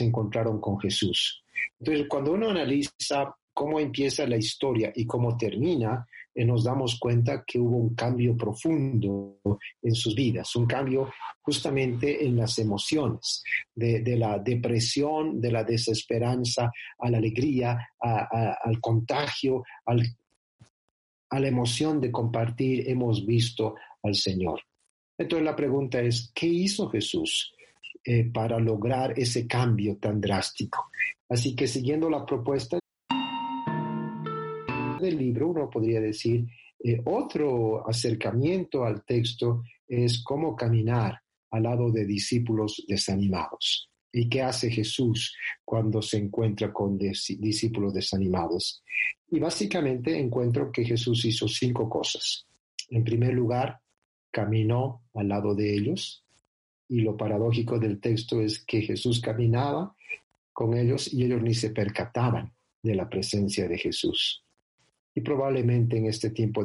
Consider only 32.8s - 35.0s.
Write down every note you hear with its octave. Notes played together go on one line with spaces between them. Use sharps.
C4 A#5
D#3 A3 F4
A4
B2 D3 A5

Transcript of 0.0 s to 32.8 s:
encontraron con Jesús. Entonces, cuando uno analiza cómo empieza la historia y cómo termina, eh, nos damos cuenta que hubo un cambio profundo en sus vidas, un cambio justamente en las emociones, de, la depresión, de la desesperanza, a la alegría, al contagio, a la emoción de compartir, hemos visto al Señor. Entonces la pregunta es, ¿qué hizo Jesús eh, para lograr ese cambio tan drástico? Así que siguiendo la propuesta